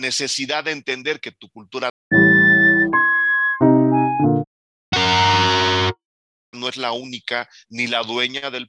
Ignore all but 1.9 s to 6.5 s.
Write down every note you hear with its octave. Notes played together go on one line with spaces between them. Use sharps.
A1 A2 G3 A6
C6 G#6
C3 D#4
G#5
A#2 D3
F#4 A#4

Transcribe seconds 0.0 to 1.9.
necesidad de entender que tu cultura